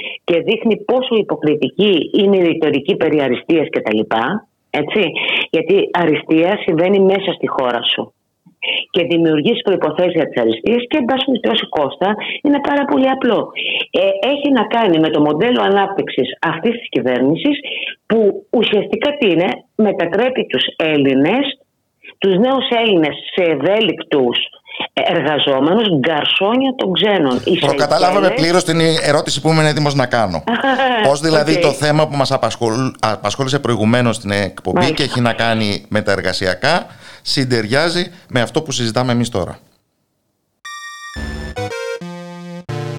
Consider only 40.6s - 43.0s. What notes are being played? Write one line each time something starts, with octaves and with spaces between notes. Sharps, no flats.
D6 A#6
A1 D2 A6
G#2 B4 F#5
A#4 C5
F3
A#2 D3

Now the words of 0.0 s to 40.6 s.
και δείχνει πόσο υποκριτική είναι η ρητορική περί αριστείας κτλ. Έτσι, γιατί αριστεία συμβαίνει μέσα στη χώρα σου και δημιουργήσει προποθέσει για τις αριστείε και εν πάση περιπτώσει Κώστα είναι πάρα πολύ απλό. Ε, έχει να κάνει με το μοντέλο ανάπτυξης αυτής της κυβέρνησης που ουσιαστικά τι είναι, μετατρέπει τους Έλληνες, τους νέους Έλληνες σε ευέλικτους εργαζόμενους γκαρσόνια των ξένων. Προκατάλαβαμε πλήρως την ερώτηση που είμαι έτοιμος να κάνω. Πώς δηλαδή το θέμα που μας απασχόλησε προηγουμένως στην εκπομπή και έχει να κάνει με τα εργασιακά συντεριάζει με αυτό που συζητάμε εμείς τώρα.